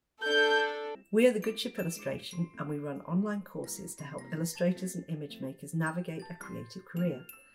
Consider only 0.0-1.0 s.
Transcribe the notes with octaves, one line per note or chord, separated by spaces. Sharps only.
D4 A4 G6